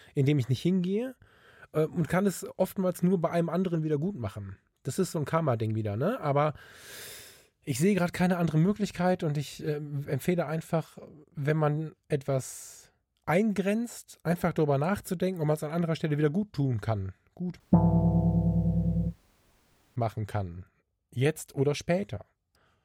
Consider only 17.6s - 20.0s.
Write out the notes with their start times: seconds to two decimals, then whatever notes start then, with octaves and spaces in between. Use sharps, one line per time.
17.73 C2 G#2 E3 F3